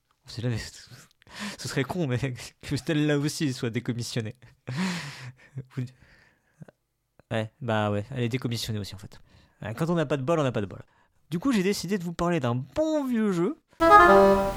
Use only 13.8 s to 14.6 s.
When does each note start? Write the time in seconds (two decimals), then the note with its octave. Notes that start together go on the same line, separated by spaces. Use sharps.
13.81 E4
13.90 G#4
13.99 F4
14.08 G3